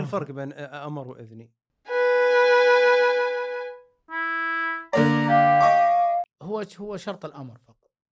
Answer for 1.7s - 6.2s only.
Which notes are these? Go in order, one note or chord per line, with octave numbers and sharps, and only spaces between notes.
B4 G#5
E4
D3 A#3 D5 A#5
G4 F5
D#5 C#6 D6